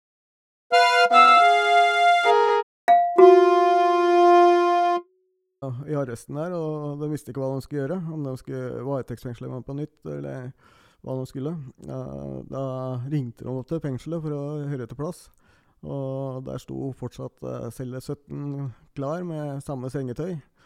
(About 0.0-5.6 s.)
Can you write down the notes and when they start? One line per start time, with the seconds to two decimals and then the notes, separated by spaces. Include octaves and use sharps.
0.73 B4 F5 F6
1.11 B3 F5 E6
1.41 G#4
2.25 G#4 A#4
2.88 F5
3.18 F4 F#4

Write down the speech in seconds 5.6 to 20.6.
i arresten der, og de visste ikke hva de skulle gjøre. Om de skulle varetektsfengsle meg på nytt, eller hva de skulle. Da ringte de opp til fengselet for å høre etter plass. Og der sto fortsatt uh, celle 17 klar med samme sengetøy.